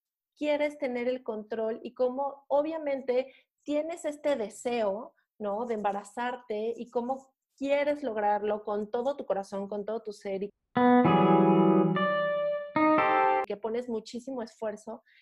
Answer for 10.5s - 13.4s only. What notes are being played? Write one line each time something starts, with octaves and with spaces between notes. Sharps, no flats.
B3
E3 F#3 G3 G#4
D5
D#4
G4 A4 C5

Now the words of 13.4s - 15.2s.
que pones muchísimo esfuerzo,